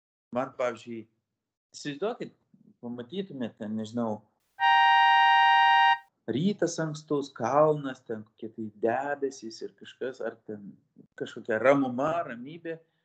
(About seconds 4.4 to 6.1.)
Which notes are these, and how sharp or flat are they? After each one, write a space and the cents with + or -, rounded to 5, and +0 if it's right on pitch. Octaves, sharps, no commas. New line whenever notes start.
G5 +0 A#5 +5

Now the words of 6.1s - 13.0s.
rytas ankstus, kalnas, ten kokie tai debesys ir kažkas, ar ten kažkokia ramuma, ramybė